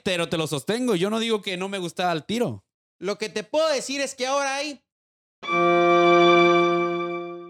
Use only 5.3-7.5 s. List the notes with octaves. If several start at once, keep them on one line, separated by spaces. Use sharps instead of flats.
F3 D6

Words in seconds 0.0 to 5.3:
pero te lo sostengo. Yo no digo que no me gustaba el tiro. Lo que te puedo decir es que ahora hay